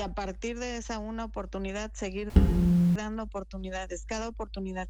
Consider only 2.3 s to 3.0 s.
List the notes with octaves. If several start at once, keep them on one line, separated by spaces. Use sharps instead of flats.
F3